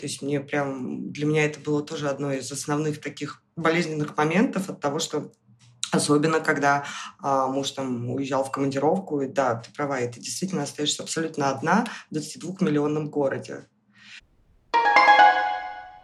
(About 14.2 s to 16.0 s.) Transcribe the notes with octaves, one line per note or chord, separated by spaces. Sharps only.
A#4
G#5
C6
G#5
F#5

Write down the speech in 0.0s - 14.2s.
То есть мне прям, для меня это было тоже одно из основных таких болезненных моментов от того, что Особенно, когда а, муж там уезжал в командировку, и да, ты права, и ты действительно остаешься абсолютно одна в 22-миллионном городе.